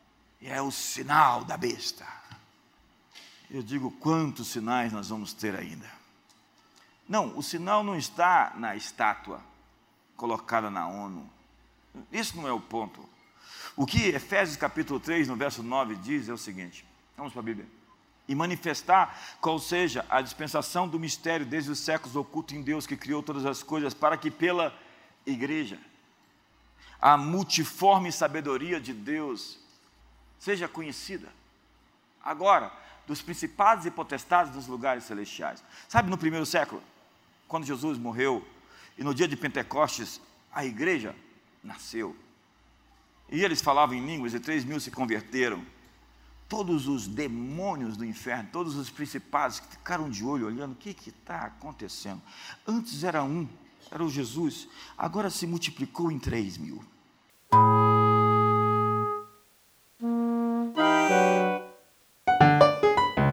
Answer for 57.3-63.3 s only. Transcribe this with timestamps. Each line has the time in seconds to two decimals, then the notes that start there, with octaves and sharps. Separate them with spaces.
57.52 A2 G#4 B5
60.02 A#3
60.77 E3 D#4 G4 F5 B5
61.09 F#3 D4 F#4 B4
62.28 F#5
62.41 D3
62.61 D5
62.83 G#4
62.97 B5
63.17 C#2